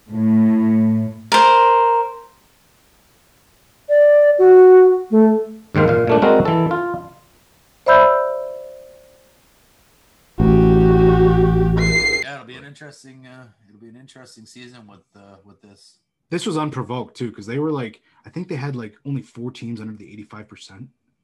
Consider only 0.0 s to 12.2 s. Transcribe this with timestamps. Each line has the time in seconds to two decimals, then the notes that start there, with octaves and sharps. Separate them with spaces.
0.11 A2
1.32 A#4 C5
3.89 D5
4.39 F#4
5.11 A3
5.75 D#2 G#2 D#3 C5 F5
5.88 A#2 F5
6.07 A#2 A3 D4
6.22 G3 G#3 C4 F#4 A#4
6.45 E3 A4
6.71 F4
7.86 C5 D5 E5 B5 E6 G6
10.40 A1 F#4 G4
11.79 C7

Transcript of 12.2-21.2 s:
Yeah, it'll be an interesting uh, it'll be an interesting season with uh, with this. this was unprovoked too because they were like I think they had like only four teams under the eighty five percent.